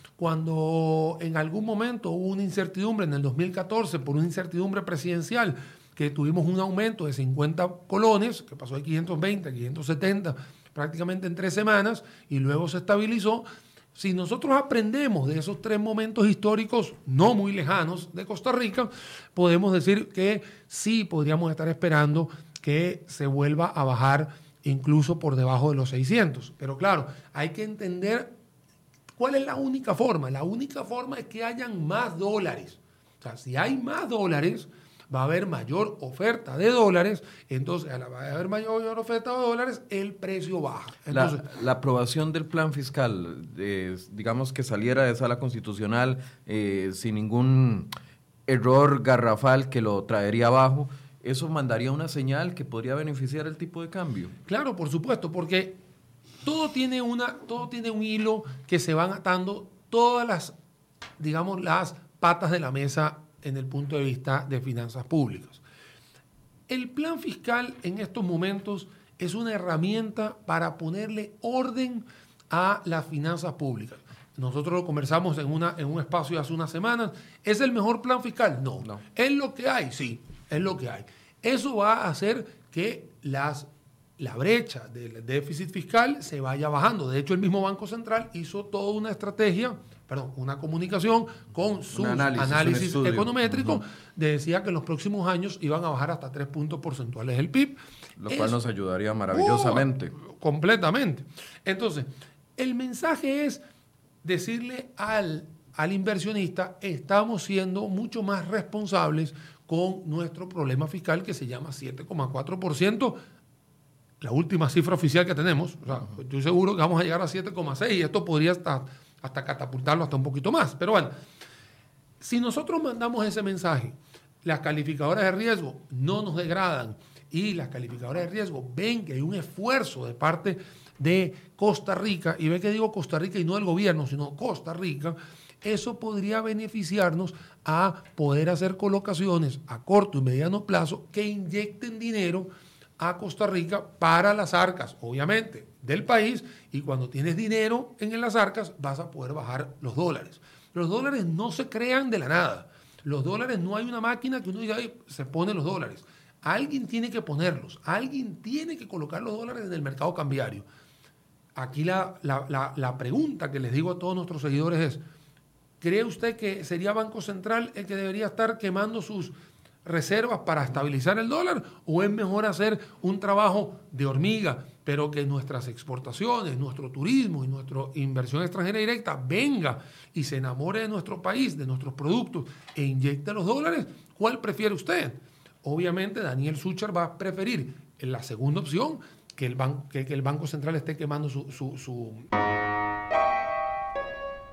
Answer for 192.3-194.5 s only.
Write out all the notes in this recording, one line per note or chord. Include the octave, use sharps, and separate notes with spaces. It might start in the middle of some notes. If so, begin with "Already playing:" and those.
G#2
D#5 E5 G5 C#6
C#5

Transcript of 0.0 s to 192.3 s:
cuando en algún momento hubo una incertidumbre en el 2014 por una incertidumbre presidencial, que tuvimos un aumento de 50 colones, que pasó de 520 a 570 prácticamente en tres semanas, y luego se estabilizó. Si nosotros aprendemos de esos tres momentos históricos no muy lejanos de Costa Rica, podemos decir que sí podríamos estar esperando que se vuelva a bajar incluso por debajo de los 600. Pero claro, hay que entender ¿Cuál es la única forma? La única forma es que hayan más dólares. O sea, si hay más dólares, va a haber mayor oferta de dólares, entonces al haber mayor oferta de dólares, el precio baja. la, aprobación del plan fiscal, digamos que saliera de sala constitucional eh, sin ningún error garrafal que lo traería abajo, eso mandaría una señal que podría beneficiar el tipo de cambio. Claro, por supuesto, porque todo tiene, una, todo tiene un hilo que se van atando todas las, digamos, las patas de la mesa en el punto de vista de finanzas públicas. El plan fiscal en estos momentos es una herramienta para ponerle orden a las finanzas públicas. Nosotros lo conversamos en, una, en un espacio hace unas semanas. ¿Es el mejor plan fiscal? No. no. ¿Es lo que hay? Sí, es lo que hay. Eso va a hacer que las la brecha del déficit fiscal se vaya bajando. De hecho, el mismo Banco Central hizo toda una estrategia, perdón, una comunicación con su análisis, econométrico, decía que en los próximos años iban a bajar hasta 3 puntos porcentuales el PIB. Lo cual nos ayudaría maravillosamente. Uh, completamente. Entonces, el mensaje es decirle al, al inversionista, estamos siendo mucho más responsables con nuestro problema fiscal que se llama 7,4% la última cifra oficial que tenemos, o sea, estoy seguro que vamos a llegar a 7,6 y esto podría hasta, hasta catapultarlo hasta un poquito más. Pero bueno, si nosotros mandamos ese mensaje, las calificadoras de riesgo no nos degradan y las calificadoras de riesgo ven que hay un esfuerzo de parte de Costa Rica, y ve que digo Costa Rica y no el gobierno, sino Costa Rica, eso podría beneficiarnos a poder hacer colocaciones a corto y mediano plazo que inyecten dinero a Costa Rica para las arcas, obviamente, del país, y cuando tienes dinero en las arcas vas a poder bajar los dólares. Los dólares no se crean de la nada. Los dólares no hay una máquina que uno diga, "Ay, se pone los dólares. Alguien tiene que ponerlos, alguien tiene que colocar los dólares en el mercado cambiario. Aquí la, la- la- la pregunta que les digo a todos nuestros seguidores es, ¿cree usted que sería Banco Central el que debería estar quemando sus reservas para estabilizar el dólar? ¿O es mejor hacer un trabajo de hormiga, pero que nuestras exportaciones, nuestro turismo y nuestra inversión extranjera directa venga y se enamore de nuestro país, de nuestros productos e inyecte los dólares? ¿Cuál prefiere usted? Obviamente Daniel Sucher va a preferir la segunda opción que el, ban- que, que el Banco Central esté quemando su, su- su-